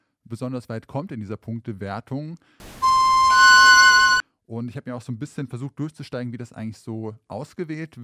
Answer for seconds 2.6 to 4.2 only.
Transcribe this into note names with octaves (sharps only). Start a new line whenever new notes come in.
C6
F#6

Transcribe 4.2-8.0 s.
Und ich habe mir auch so ein bisschen versucht durchzusteigen, wie das eigentlich so ausgewählt